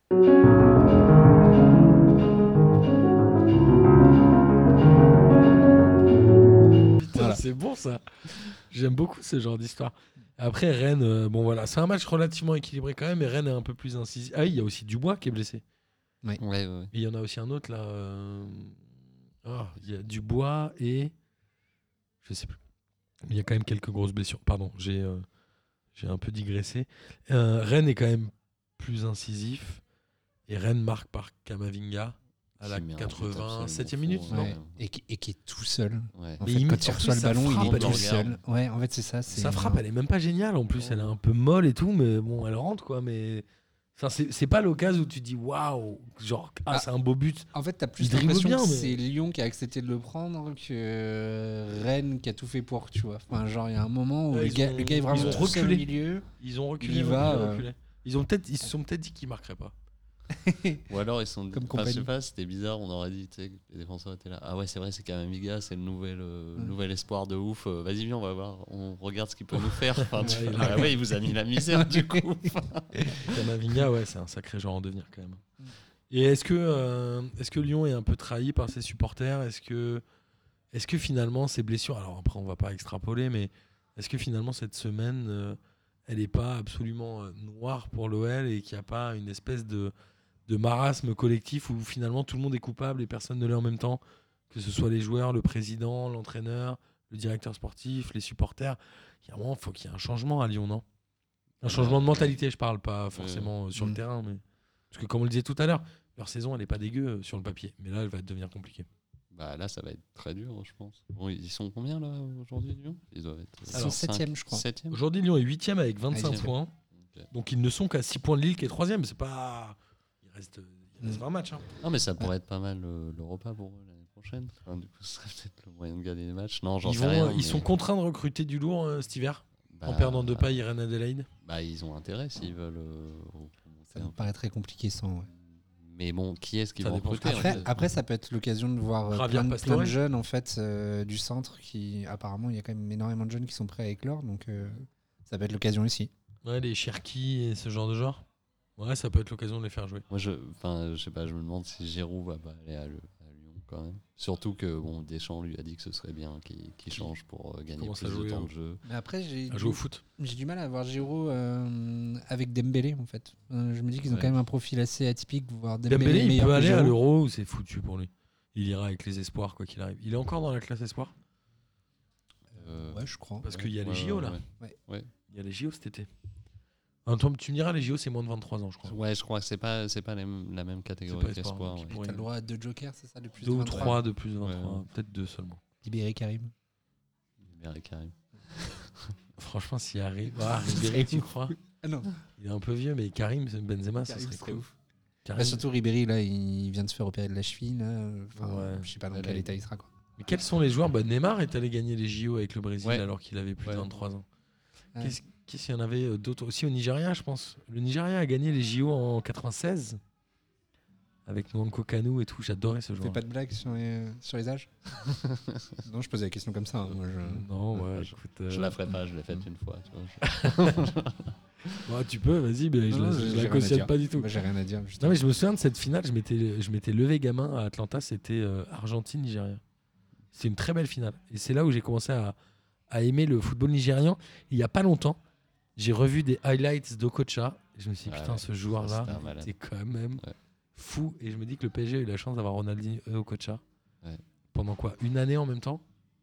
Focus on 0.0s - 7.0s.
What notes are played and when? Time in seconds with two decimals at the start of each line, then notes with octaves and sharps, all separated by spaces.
0.11 F#3
0.27 C#4
0.43 B1
0.60 B1
0.76 E1
0.92 E1
1.09 D#3
1.25 E1
1.41 G#3
1.57 C#3
1.73 E3
1.89 E3
2.06 G#3
2.22 G#3
2.38 G#3
2.55 D#3
2.71 G#2
2.87 C#4
3.03 F#4
3.19 G#2
3.35 E4
3.52 C#2
3.68 B2
3.84 C#2
4.00 C#3
4.17 C#2
4.33 C#3
4.49 G#3
4.65 F#1
4.81 D#3
4.98 F#1
5.14 F#2
5.30 C#4
5.46 F#2
5.63 C#4
5.79 F#2
5.95 F#3
6.11 A2
6.27 F#3
6.43 A2
6.60 E3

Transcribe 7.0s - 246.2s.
Voilà. c'est bon ça. J'aime beaucoup ce genre d'histoire. Après, Rennes, euh, bon voilà, c'est un match relativement équilibré quand même, mais Rennes est un peu plus incisif. Ah oui, il y a aussi Dubois qui est blessé. Ouais, ouais, ouais. Et il y en a aussi un autre là. euh, ah, il y a Dubois et. Je sais plus. Il y a quand même quelques grosses blessures. Pardon, j'ai euh, j'ai un peu digressé. Euh, Rennes est quand même plus incisif. Et Rennes marque par Kamavinga à la Qui met un but absolument 87e fou, minute. ouais. non Ouais. Et, qui, et qui est tout seul. Ouais. En fait, il- quand il reçoit le ballon, il est tout regarde. seul. Ouais, en fait, c'est ça. Sa frappe, elle est même pas géniale en plus. Elle est un peu molle et tout, mais bon, elle rentre quoi. Mais. C'est c'est pas l'occasion où tu dis waouh, genre, ah, Ah. c'est un beau but. En fait, t'as plus l'impression bien, que mais- c'est Lyon qui a accepté de le prendre que euh, Rennes qui a tout fait pour, tu vois. Enfin, genre, il y a un moment où Ouais, le, ils gars, ont- le gars est vraiment au milieu. Ils ont reculé. Il va, euh. Ils ont peut-être, ils se sont peut-être dit qu'ils marqueraient pas. Ou alors ils sont. Comme enfin, je sais pas, c'était bizarre, on aurait dit, tu sais, que les défenseurs étaient là. Ah ouais, c'est vrai, c'est quand même Miga, c'est le nouvel, euh, Ouais. nouvel espoir de ouf. Euh, Vas-y, viens, on va voir, on regarde ce qu'il peut nous faire. Enfin, tu Ouais, vois, ah ouais, il vous a mis la misère du coup. Kamavinga, ouais, c'est un sacré genre en devenir quand même. Et est-ce que, euh, est-ce que Lyon est un peu trahi par ses supporters? Est-ce que, est-ce que finalement ces blessures, alors après on va pas extrapoler, mais est-ce que finalement cette semaine, euh, elle n'est pas absolument noire pour l'OL et qu'il n'y a pas une espèce de, de marasme collectif où finalement tout le monde est coupable et personne ne l'est en même temps, que ce soit les joueurs, le président, l'entraîneur, le directeur sportif, les supporters. Il y a un moment, faut qu'il y ait un changement à Lyon, non? Un changement de mentalité, je parle, pas forcément euh, sur le Mm. terrain, mais parce que comme on le disait tout à l'heure, leur saison elle est pas dégueu euh, sur le papier, mais là elle va devenir compliquée. Bah là, ça va être très dur, je pense. Bon, ils sont combien là aujourd'hui, Lyon? Ils doivent être. Ils sont septième, je crois. 7 Aujourd'hui Lyon est 8 avec 25 Huitième. points, donc ils ne sont qu'à 6 points de Lille qui est 3 C'est pas, reste, il reste Mm. 20 matchs. hein. Non, mais ça pourrait être pas mal euh, le repas pour eux l'année prochaine. Enfin, du coup, ce serait peut-être le moyen de gagner des matchs. Non, j'en Ils, sais vont, rien. ils mais- sont contraints de recruter du lourd euh, cet hiver en bah, perdant deux pas Irène Adelaide. Bah, ils ont intérêt s'ils veulent. euh, Ça me paraît très compliqué sans. ouais. Mais bon, qui est-ce qui va recruter en Après, fait après, ça peut être l'occasion de voir euh, plein, de, Pastore. plein de jeunes en fait euh, du centre qui apparemment il y a quand même énormément de jeunes qui sont prêts à éclore donc euh, ça peut être l'occasion aussi. Ouais, les Cherki et ce genre de genre. Ouais, ça peut être l'occasion de les faire jouer. Moi, je, enfin, je sais pas, je me demande si Giroud va pas aller à, le- à Lyon quand même. Surtout que bon, Deschamps lui a dit que ce serait bien qu'il change pour euh, gagner plus de temps au- de jeu. Mais après j'ai À jouer au foot. j'ai du mal à voir Giroud euh, avec Dembélé en fait. Euh, je me dis qu'ils ont Ouais. quand même un profil assez atypique voir Dembélé, Dembélé, il peut aller à l'Euro ou c'est foutu pour lui. Il ira avec les espoirs quoi qu'il arrive. Il est encore dans la classe espoir Euh, Ouais, je crois. parce qu'il y a les JO ouais, là. ouais. Il y a les JO cet été. Toi, tu me diras, les JO, c'est moins de 23 ans, je crois. Ouais, je crois que c'est pas, c'est pas les la même C'est catégorie pas espoir, d'espoir. donc ouais. T'as le droit à deux jokers, c'est ça, de plus Deux de ou 23. trois de plus de 23, Ouais, peut-être deux seulement. Libéré Karim. Ribéry, Karim. Franchement, s'il arrive. Ah, Ribéry, tu crois Ah non. Il est un peu vieux, mais Karim, c'est Benzema, ça Karim, serait serait cool. ouf. Karim. Bah, surtout Ribéry là, il vient de se faire opérer de la cheville là. Enfin, Ouais. je sais pas dans quel état il sera quoi. Mais quels sont les joueurs? Bah, Neymar est allé gagner les JO avec le Brésil Ouais. alors qu'il avait plus Ouais. de 23 ans. Ouais. Qu'est-ce qu'est-ce qu'il y en avait euh, d'autres aussi au Nigeria, je pense Le Nigeria a gagné les JO en 96 avec Nwanko Kanu et tout. J'adorais ce Fais joueur. pas de blagues sur les, sur les âges Non, je posais la question comme ça. hein, Moi, je... Non, ouais, Je- écoute. euh, Je la ferai pas, je l'ai faite une fois. Tu vois, je- ouais, tu peux, vas-y, mais je Non, la, je la cautionne pas du tout. Moi, j'ai rien à dire. Non mais je me souviens de cette finale, je m'étais, je m'étais levé gamin à Atlanta, c'était euh, Argentine-Nigeria. C'est une très belle finale. Et c'est là où j'ai commencé à, à aimer le football nigérian. Il y a pas longtemps, j'ai revu des highlights d'Okocha. Je me suis dit, Ouais, putain, ce joueur-là, c'est quand même Ouais. fou. Et je me dis que le PSG a eu la chance d'avoir Ronaldinho et Okocha. Ouais. Pendant quoi Une année en même temps?